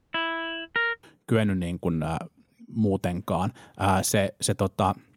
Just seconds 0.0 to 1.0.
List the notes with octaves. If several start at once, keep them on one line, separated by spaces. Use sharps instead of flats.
E4
A#4